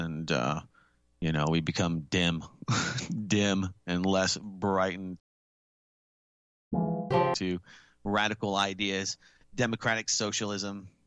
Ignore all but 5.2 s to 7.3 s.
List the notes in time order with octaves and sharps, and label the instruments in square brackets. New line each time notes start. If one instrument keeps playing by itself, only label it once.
[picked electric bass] E3 F3 G#3
[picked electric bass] C#3 [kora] F3 C4 G4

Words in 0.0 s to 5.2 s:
and uh, you know we become dim, dim, and less brightened